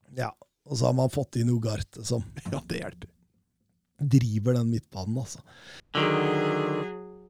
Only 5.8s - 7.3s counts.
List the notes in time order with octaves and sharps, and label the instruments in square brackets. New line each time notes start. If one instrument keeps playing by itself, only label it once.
[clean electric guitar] D3 D#3 [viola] F#3 G#4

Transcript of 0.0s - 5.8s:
Ja, og så har man fått inn Ugarte, som Ja, det hjelper. driver den midtbanen, altså.